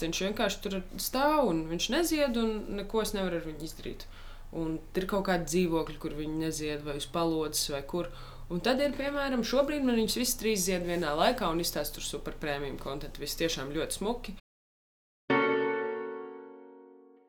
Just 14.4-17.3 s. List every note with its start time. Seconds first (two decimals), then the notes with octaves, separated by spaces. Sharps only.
15.30 A#3 C#4 F#4 A4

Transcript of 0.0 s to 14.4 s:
Viņš vienkārši tur stāv un viņš nezied, un neko es nevaru ar viņu izdarīt. Un ir kaut kādi dzīvokļi, kur viņi nezied, vai uz palodzes, vai kur. Un tad ir, piemēram, šobrīd man viņas visas trīs zied vienā laikā, un izstāsta tur superprēmiju kontekstu. Viss tiešām ļoti smuki.